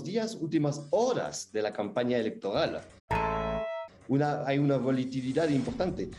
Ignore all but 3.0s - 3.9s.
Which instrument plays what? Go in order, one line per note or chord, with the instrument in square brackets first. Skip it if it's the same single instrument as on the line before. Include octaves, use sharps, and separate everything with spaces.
[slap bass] A1 A2 [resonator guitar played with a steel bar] G#3 A3 [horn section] E5 [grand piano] A#5 D#7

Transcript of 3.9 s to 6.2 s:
una, hay una volatilidad importante.